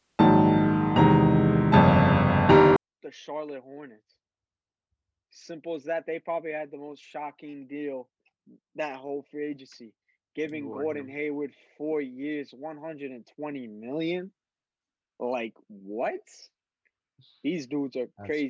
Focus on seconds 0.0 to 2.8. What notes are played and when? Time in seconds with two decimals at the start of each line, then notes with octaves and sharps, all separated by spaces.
0.19 A#1 G#2 D#3 F#3 A5
0.96 E2 C3 D#3 G#3 A#5
1.72 G1 F2 C#3 A5
2.49 G1 G2 D#3 G3 A#5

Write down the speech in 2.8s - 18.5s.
the Charlotte Hornets. Simple as that. They probably had the most shocking deal that whole free agency, giving Lord, Gordon no. Hayward four years, 120 million. Like what? These dudes are crazy.